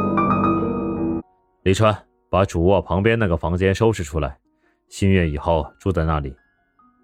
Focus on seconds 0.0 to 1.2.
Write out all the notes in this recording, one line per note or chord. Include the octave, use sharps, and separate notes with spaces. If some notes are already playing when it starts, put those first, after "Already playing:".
Already playing: G1 G2 G#3 D#6
E3
D6
G1 D#6
E2 D#6
A#3
E2
E2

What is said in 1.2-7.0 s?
：“李川。”把主卧旁边那个房间收拾出来，新月以后住在那里。